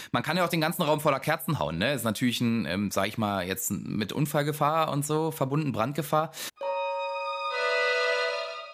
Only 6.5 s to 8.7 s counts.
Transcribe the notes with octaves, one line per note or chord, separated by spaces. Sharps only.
C#5 A#5 D#6
B4 D5 E5 F6